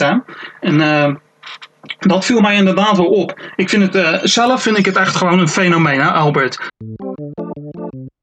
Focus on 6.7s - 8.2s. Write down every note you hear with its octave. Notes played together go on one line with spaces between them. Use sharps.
A2
G3 C4
D3
F3 A3 D4
D3
F3 A3 D4
C3